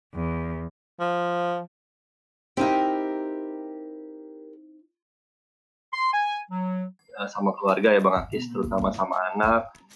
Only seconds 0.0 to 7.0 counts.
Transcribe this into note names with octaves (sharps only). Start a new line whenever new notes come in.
E2
F3
C4 D#4 E4 G4 A#4
C6
G#5
F#3